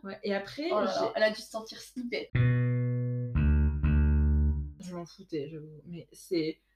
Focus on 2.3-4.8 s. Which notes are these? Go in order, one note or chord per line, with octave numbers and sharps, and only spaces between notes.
B2
D2
D2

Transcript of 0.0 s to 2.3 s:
Ouais, et après, Oh là j'ai- là, elle a dû se sentir si bête.